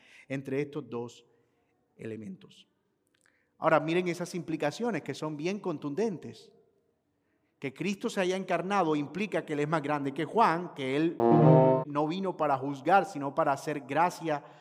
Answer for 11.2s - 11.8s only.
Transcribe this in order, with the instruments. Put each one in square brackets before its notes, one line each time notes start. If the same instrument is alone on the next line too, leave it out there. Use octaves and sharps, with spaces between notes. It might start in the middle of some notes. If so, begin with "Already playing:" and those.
Already playing: [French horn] A#2
[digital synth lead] D#3
[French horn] C3 [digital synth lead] D#3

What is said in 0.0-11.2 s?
entre estos dos elementos. Ahora miren esas implicaciones que son bien contundentes. Que Cristo se haya encarnado implica que Él es más grande que Juan, que Él